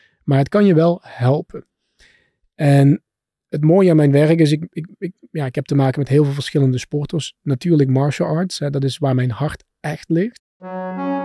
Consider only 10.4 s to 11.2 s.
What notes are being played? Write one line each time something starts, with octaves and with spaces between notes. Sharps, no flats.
F#3
C#4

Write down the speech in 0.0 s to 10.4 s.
Maar het kan je wel helpen. En het mooie aan mijn werk is, ik, ik, ik, ja, ik heb te maken met heel veel verschillende sporters. Natuurlijk martial arts, hè, dat is waar mijn hart echt ligt.